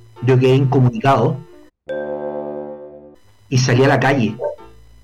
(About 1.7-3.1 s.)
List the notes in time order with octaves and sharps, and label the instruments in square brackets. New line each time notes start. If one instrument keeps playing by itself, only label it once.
[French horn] D2 [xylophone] C5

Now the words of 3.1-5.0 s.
y salí a la calle.